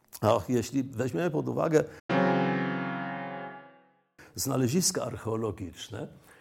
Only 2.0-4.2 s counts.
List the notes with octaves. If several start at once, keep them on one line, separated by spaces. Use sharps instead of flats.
C#3 E3 F#3 C4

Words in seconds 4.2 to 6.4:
znaleziska archeologiczne,